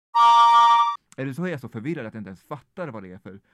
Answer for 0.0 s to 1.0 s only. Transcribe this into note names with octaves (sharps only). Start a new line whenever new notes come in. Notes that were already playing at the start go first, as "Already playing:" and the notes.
A#5 D6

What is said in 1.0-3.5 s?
Eller så är jag så förvirrad att jag inte ens fattar vad det är för